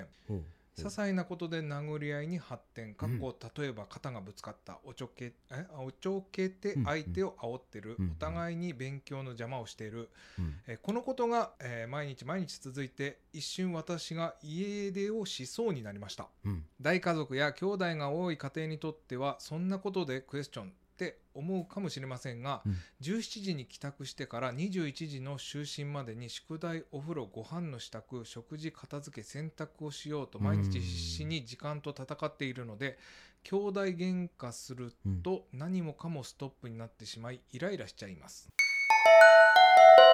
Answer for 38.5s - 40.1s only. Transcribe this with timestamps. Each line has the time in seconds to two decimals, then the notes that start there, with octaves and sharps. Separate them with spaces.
38.59 C#7
38.90 A5
39.06 E5
39.21 F#6
39.56 F#5
39.77 E5
39.98 C5